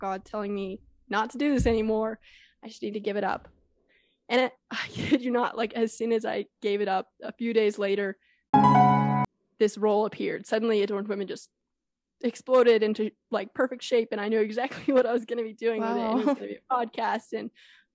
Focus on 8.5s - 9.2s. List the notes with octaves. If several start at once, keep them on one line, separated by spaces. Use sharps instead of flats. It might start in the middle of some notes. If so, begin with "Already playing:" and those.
C#3 G#3 G#5
B5
F#5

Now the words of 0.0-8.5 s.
God telling me not to do this anymore. I just need to give it up. And it, I kid you not, like as soon as I gave it up, a few days later,